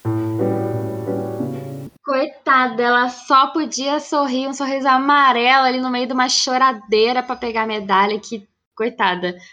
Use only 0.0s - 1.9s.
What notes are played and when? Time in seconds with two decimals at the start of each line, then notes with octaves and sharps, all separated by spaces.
0.05 A2
0.39 G3 C#4 F#4 B4
0.73 A2
1.06 G3 C#4 F#4 B4
1.40 C#3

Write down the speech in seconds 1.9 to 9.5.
Coitada, ela só podia sorrir, um sorriso amarelo ali no meio de uma choradeira para pegar a medalha. Que, coitada,